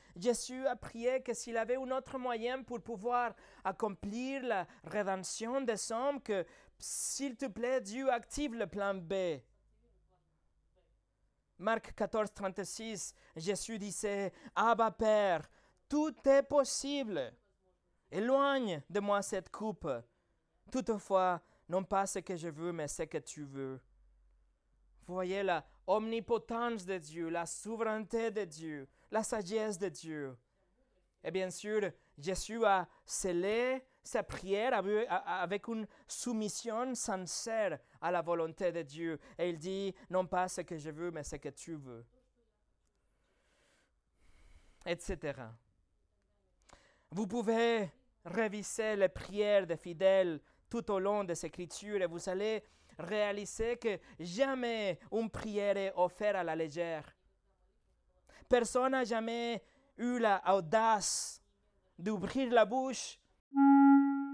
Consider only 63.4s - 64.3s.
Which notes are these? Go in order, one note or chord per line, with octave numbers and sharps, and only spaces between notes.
C#4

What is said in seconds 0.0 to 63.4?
Jésus a prié que s'il avait un autre moyen pour pouvoir accomplir la rédemption des hommes, que s'il te plaît, Dieu active le plan B. Marc 14, 36, Jésus disait, Abba Père, tout est possible. Éloigne de moi cette coupe. Toutefois, non pas ce que je veux, mais ce que tu veux. Voyez la omnipotence de Dieu, la souveraineté de Dieu, la sagesse de Dieu. Et bien sûr, Jésus a scellé sa prière avec une soumission sincère à la volonté de Dieu. Et il dit, non pas ce que je veux, mais ce que tu veux. Etc. Vous pouvez réviser les prières des fidèles tout au long des Écritures et vous allez réaliser que jamais une prière est offerte à la légère. Personne n'a jamais eu l'audace d'ouvrir la bouche